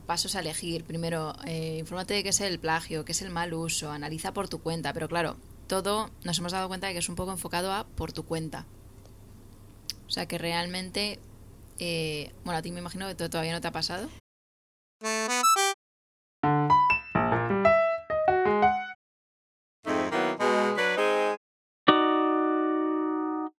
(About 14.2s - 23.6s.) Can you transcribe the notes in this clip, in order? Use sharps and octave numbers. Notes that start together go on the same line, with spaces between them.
A3
B3
E6
G4
D3
B5
E7
A#1
A#2
G3
E5
D#5
F#4
G#3
F#5
F2 G#2 A3 C4 D#4
D#3 F#3 A#3 B3 E4
B2 G#3
F#3 D4 B4
G#3 C4 D#4 G#4
D#4 F#4 D5